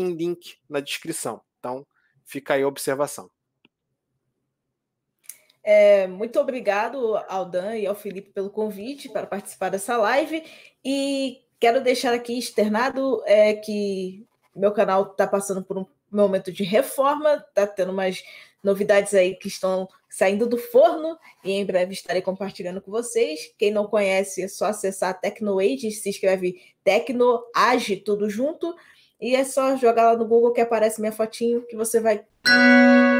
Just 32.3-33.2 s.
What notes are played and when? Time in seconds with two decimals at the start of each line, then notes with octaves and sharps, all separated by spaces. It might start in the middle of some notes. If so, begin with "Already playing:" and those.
32.46 B3 C#5 F#6 G#6 B6